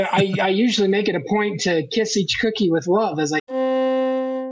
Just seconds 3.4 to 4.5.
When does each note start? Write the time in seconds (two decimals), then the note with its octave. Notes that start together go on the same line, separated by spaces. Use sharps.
3.51 C4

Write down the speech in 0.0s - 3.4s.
I, I usually make it a point to kiss each cookie with love as I